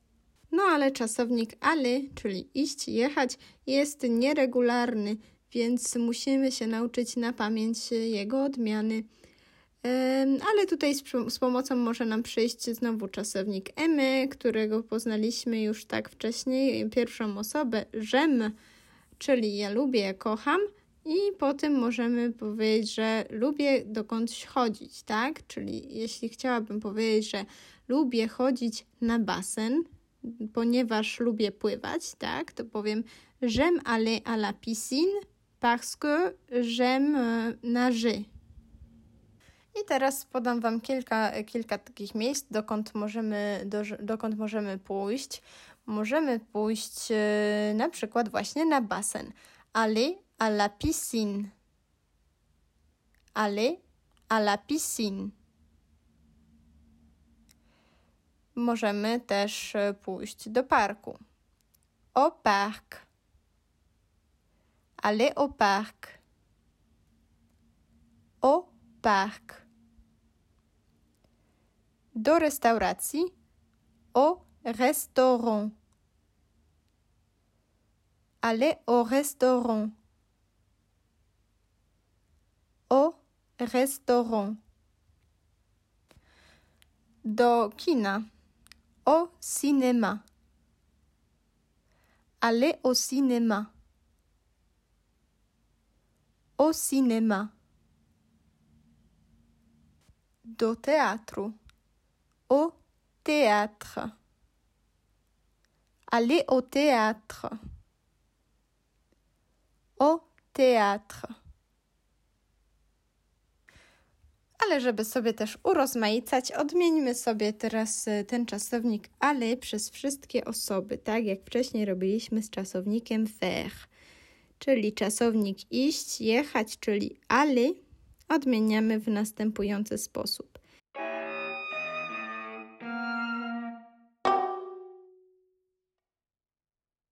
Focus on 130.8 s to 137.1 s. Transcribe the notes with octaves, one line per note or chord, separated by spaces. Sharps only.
E4 G4 C#5 G#5
D#6
E2 D#5
A2
A#3 B3 F6
F#4 G4